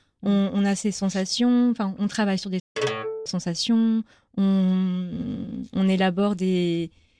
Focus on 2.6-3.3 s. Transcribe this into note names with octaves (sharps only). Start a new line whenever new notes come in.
A2
C#3
A2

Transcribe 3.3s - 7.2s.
sensations, on, on élabore des,